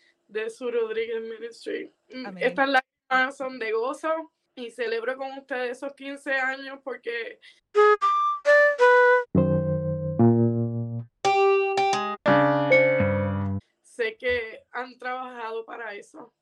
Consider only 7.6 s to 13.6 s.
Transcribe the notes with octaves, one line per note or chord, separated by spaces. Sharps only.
G#4
D6
D5
B4
F#2 D#3 C5
A#2
G4
G4
G#3
C#3 D4
C5 C#7
G2